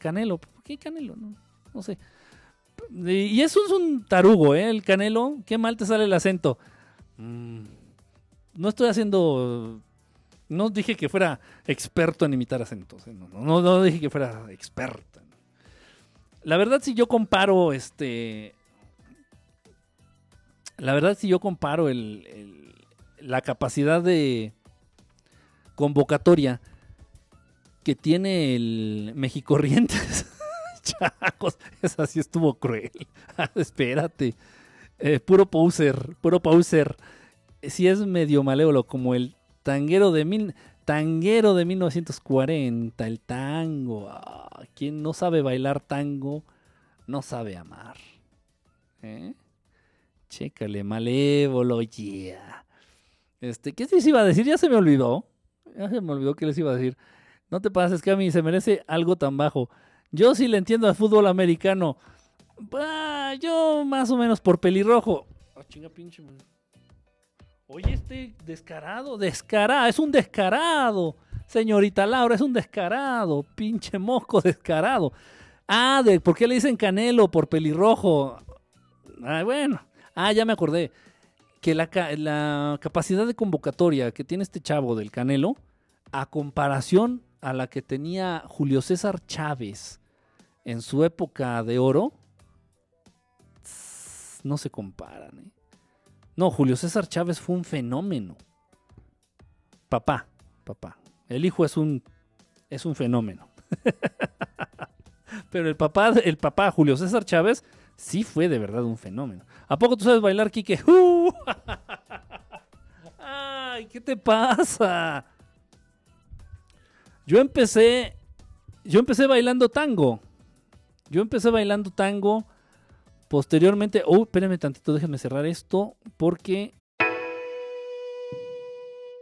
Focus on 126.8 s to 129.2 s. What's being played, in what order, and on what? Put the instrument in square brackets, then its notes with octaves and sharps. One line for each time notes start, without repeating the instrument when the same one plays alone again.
[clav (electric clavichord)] E4 F#4 A4 [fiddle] B4 [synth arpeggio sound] D#7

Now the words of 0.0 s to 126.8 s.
Canelo. ¿Por qué Canelo? No, no sé. Y eso es un tarugo, ¿eh? El Canelo, qué mal te sale el acento. Mm, no estoy haciendo no dije que fuera experto en imitar acentos. ¿eh? No, dije que fuera experto. La verdad, si yo comparo este. La verdad, si yo comparo el, la capacidad de convocatoria que tiene el Mexicorrientes. Chacos, esa sí estuvo cruel. Espérate. Eh, puro poser, puro poser. Si es medio malévolo, como el tanguero de mil, tanguero de 1940, el tango. Ah, quien no sabe bailar tango, no sabe amar. ¿Eh? Chécale, malévolo, yeah. Este, ¿qué les iba a decir? Ya se me olvidó. Ya se me olvidó qué les iba a decir. No te pases, mí se merece algo tan bajo. Yo sí le entiendo al fútbol americano. Bah, yo más o menos por pelirrojo. Ah, chinga pinche. man. Oye, este descarado, descarado, es un descarado. Señorita Laura, es un descarado. Pinche mosco descarado. Ah, de por qué le dicen Canelo por pelirrojo. Ah, bueno. Ah, ya me acordé. Que la, la capacidad de convocatoria que tiene este chavo del Canelo, a comparación a la que tenía Julio César Chávez en su época de oro, no se comparan. ¿eh? No, Julio César Chávez fue un fenómeno. Papá, papá. El hijo es un, es un fenómeno. Pero el papá, el papá Julio César Chávez sí fue de verdad un fenómeno. ¿A poco tú sabes bailar, Quique? ¡Uh! ¡Ay, qué te pasa! Yo empecé, yo empecé bailando tango. Yo empecé bailando tango. Posteriormente, oh, espérame tantito, déjame cerrar esto porque